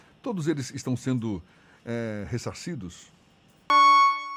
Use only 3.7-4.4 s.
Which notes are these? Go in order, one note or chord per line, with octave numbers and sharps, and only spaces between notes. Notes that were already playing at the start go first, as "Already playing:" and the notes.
Already playing: D4 C#6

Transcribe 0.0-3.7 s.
todos eles estão sendo é, ressarcidos?